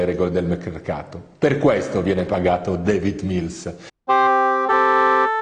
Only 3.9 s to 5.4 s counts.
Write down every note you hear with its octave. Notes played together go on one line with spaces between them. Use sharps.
C4 G4 C5
C4 G4 A4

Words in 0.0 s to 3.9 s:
regole del mercato. Per questo viene pagato David Mills